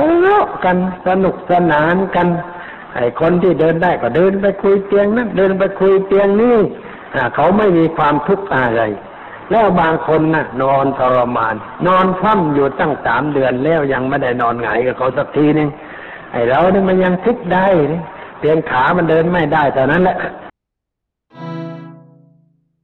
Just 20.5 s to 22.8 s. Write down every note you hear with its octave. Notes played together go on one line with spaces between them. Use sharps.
C#3 E3 B3 E4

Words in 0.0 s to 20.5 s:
เราะกันสนุกสนานกันไอ้คนที่เดินได้ก็เดินไปคุยเตียงนั้นเดินไปคุยเตียงนี้เขาไม่มีความทุกข์อะไรแล้วบางคนนะ่ะ นอนทรมานนอนคว่ำอยู่ตั้งสามเดือนแล้วยังไม่ได้นอนหงายกับเขาสักทีนึงไอ้เราเนี่ยมันยังพลิกได้เตียงขามันเดินไม่ได้แต่นั้นแหละ